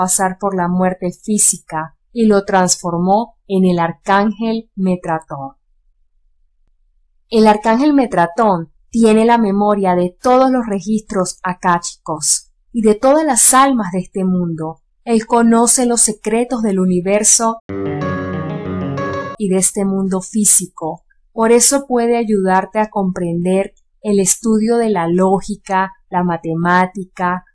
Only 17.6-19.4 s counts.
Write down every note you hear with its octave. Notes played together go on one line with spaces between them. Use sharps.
G2
D3
F#2 C#5
F#2
D#3
G#3
F#2
C#3
G2 C#5
C#5